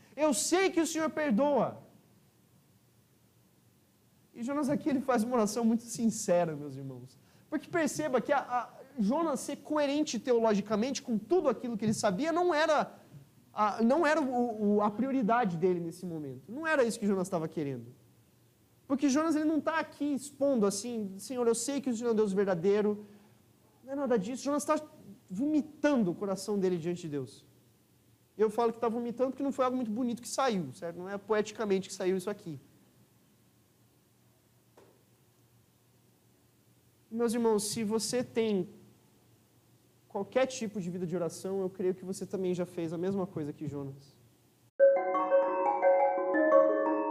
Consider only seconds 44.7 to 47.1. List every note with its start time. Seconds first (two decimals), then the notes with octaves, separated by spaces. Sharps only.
44.80 C#5
44.96 F#4 F#5
45.14 D#4 C#6
45.19 A#5
45.31 C#5
45.42 A#5
45.48 F#4
45.65 F#4 G#5
45.82 C#5 F#5
46.00 C#5 G#5
46.18 F#4
46.34 D#4 D#5
46.52 C#5 C#6
46.69 G#4
46.86 D#4 A#5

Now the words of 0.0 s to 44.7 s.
eu sei que o Senhor perdoa. E Jonas aqui ele faz uma oração muito sincera, meus irmãos. Porque perceba que a, a Jonas ser coerente teologicamente com tudo aquilo que ele sabia não era a, não era o, o, a prioridade dele nesse momento. Não era isso que Jonas estava querendo. Porque Jonas ele não está aqui expondo assim, Senhor, eu sei que o Senhor é um Deus verdadeiro. Não é nada disso. Jonas está vomitando o coração dele diante de Deus. Eu falo que está vomitando porque não foi algo muito bonito que saiu, certo? Não é poeticamente que saiu isso aqui. Meus irmãos, se você tem qualquer tipo de vida de oração, eu creio que você também já fez a mesma coisa que Jonas.